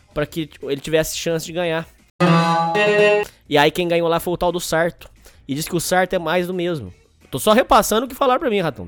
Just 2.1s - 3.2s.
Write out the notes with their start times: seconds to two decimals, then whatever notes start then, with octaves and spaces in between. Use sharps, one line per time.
2.20 F3
2.27 E3
2.75 G#3
2.86 G#3
2.98 G#3